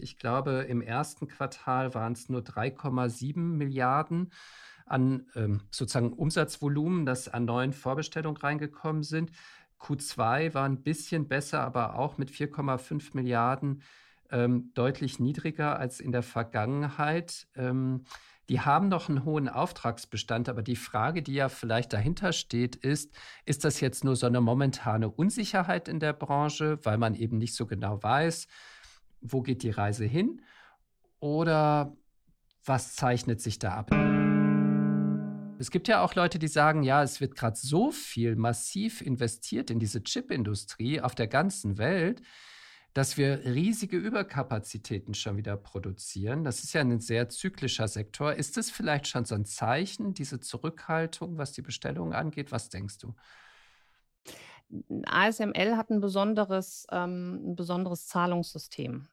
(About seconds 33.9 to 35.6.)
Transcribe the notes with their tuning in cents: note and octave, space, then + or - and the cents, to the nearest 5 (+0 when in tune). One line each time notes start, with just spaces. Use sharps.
D3 +10 G#3 -10